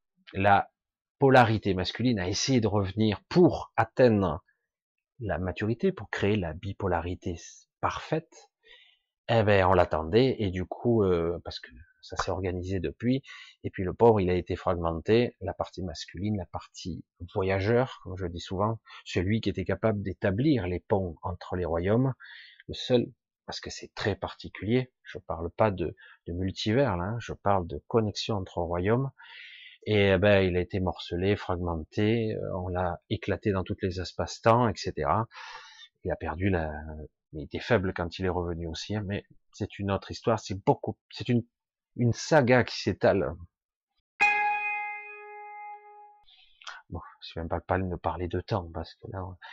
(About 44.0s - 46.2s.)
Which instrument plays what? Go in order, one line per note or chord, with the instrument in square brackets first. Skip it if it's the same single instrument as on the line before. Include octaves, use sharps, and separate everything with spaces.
[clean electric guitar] G#4 G#5